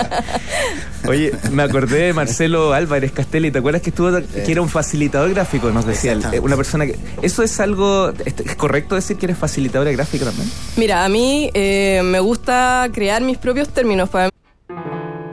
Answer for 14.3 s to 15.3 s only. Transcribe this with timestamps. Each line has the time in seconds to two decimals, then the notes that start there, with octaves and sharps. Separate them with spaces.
14.69 F3
14.77 E3
14.85 D3
14.92 E3